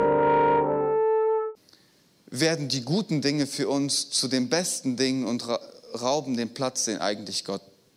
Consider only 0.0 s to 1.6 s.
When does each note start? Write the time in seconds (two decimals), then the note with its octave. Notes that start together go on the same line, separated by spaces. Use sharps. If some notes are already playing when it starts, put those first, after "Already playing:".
Already playing: D2 D3 G3 C4 A#4
0.61 A4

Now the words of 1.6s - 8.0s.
werden die guten Dinge für uns zu den besten Dingen und rauben den Platz, den eigentlich Gott,